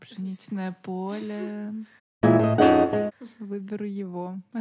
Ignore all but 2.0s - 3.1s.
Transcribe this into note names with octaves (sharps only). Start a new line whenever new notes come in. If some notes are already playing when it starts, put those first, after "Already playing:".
A#2 E3 G#3 E4 E5
A2 D#5
F2 G3 C#4 D#4 G#4 F#5
G#3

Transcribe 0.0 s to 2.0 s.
пшеничное поле,